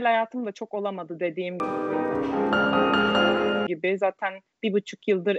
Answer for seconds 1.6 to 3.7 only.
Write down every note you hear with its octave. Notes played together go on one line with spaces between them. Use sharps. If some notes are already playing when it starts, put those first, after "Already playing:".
Already playing: G3 B3 D#4 D6 D#6
D#3
G3 B3 D#4
C#3
F3 G#3 C4
C#3 F6
F3 G#3 C4 D#6
G#3 F6
C4 F4 G#4 F6
G#3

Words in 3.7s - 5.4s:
gibi. Zaten bir buçuk yıldır